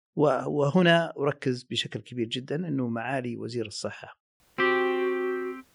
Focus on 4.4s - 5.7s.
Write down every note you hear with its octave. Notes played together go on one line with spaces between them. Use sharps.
C4 F#4 G4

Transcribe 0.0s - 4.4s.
وهنا أركز بشكل كبير جدا إنه معالي وزير الصحة